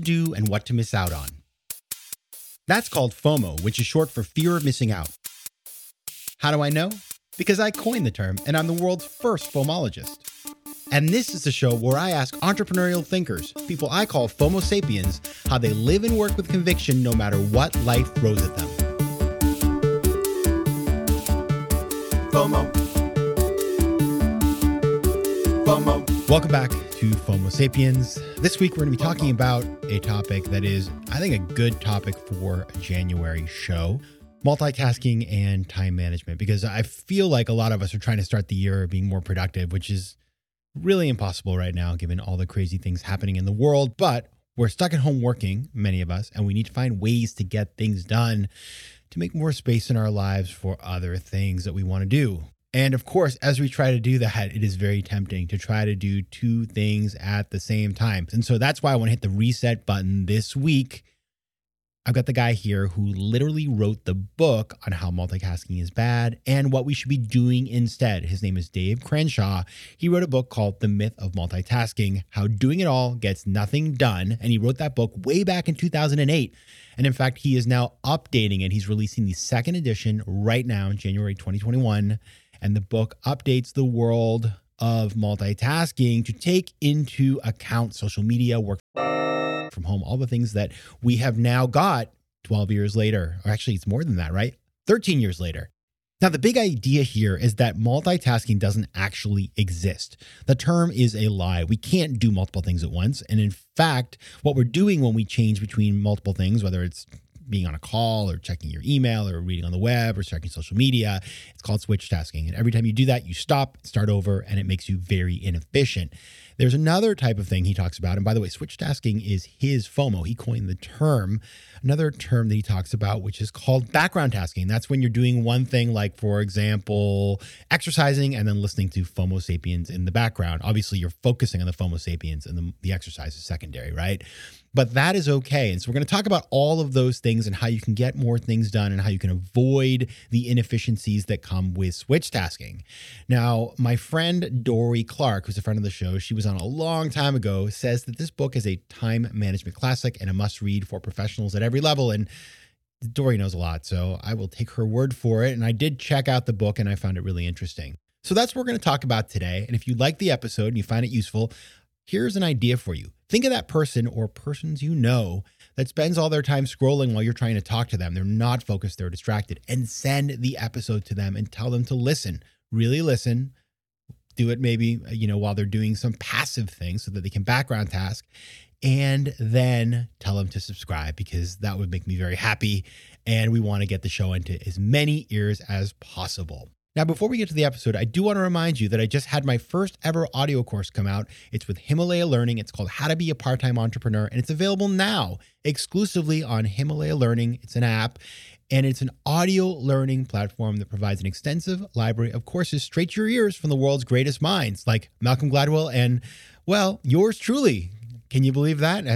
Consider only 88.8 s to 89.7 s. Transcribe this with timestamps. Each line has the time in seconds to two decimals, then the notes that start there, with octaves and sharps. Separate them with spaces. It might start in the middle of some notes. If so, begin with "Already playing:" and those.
88.97 C3 D#3 D5 F5 D6 E6 A#6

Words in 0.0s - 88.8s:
do and what to miss out on. That's called FOMO, which is short for fear of missing out. How do I know? Because I coined the term and I'm the world's first FOMologist. And this is the show where I ask entrepreneurial thinkers, people I call FOMO sapiens, how they live and work with conviction no matter what life throws at them. FOMO. FOMO. Welcome back to FOMO Sapiens. This week we're going to be talking about a topic that is, I think, a good topic for a January show multitasking and time management because I feel like a lot of us are trying to start the year being more productive, which is really impossible right now given all the crazy things happening in the world. But we're stuck at home working, many of us, and we need to find ways to get things done to make more space in our lives for other things that we want to do. And of course, as we try to do that, it is very tempting to try to do two things at the same time. And so that's why I want to hit the reset button this week I've got the guy here who literally wrote the book on how multitasking is bad and what we should be doing instead. His name is Dave Crenshaw. He wrote a book called The Myth of Multitasking How Doing It All Gets Nothing Done. And he wrote that book way back in 2008. And in fact, he is now updating it. He's releasing the second edition right now in January 2021. And the book updates the world of multitasking to take into account social media, work